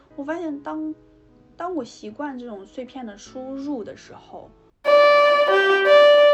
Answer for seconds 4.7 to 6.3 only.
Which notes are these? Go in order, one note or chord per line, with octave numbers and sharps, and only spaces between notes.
D5
G4
D5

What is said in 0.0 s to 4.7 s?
我发现当当我习惯这种碎片的输入的时候。